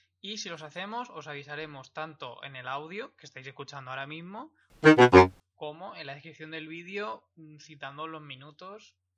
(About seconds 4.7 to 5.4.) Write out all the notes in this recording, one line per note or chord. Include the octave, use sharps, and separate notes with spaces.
D#3
B2
F#2